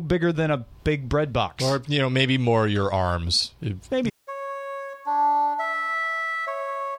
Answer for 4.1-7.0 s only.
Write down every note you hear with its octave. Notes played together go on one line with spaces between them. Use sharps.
C#5
D4
E5
C#5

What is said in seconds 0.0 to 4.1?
bigger than a big bread box. Or you know, maybe more your arms. Maybe